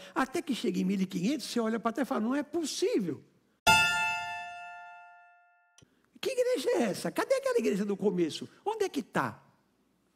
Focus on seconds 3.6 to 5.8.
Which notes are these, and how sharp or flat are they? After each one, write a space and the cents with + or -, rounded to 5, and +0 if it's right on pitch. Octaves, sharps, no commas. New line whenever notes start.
F5 +10 A5 +0